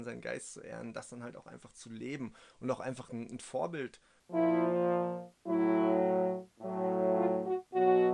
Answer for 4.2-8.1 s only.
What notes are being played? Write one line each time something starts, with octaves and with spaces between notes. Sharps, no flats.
A#2 F3 E4
A2 F#3 E4
A2 F#3
F4
F#4
B2 F#3 F#4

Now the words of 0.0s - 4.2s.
seinen Geist zu ehren, das dann halt auch einfach zu leben und auch einfach ein, ein Vorbild